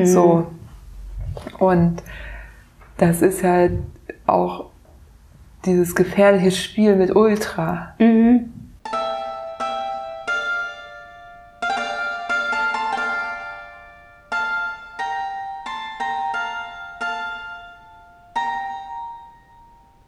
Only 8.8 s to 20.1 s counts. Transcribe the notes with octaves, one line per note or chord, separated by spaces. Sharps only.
A5
E5 G5
E5 G5
D5 F5
F5
G5
D5 F5
D5 F5
F5 A5
A5 C6
G5
D5 F5
F5 A5
G5 A#5
A5 C6
G5 A#5
F5 A5
F5 A5
G5 A#5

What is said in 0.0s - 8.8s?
So. Und das ist halt auch dieses gefährliche Spiel mit Ultra. Mhm.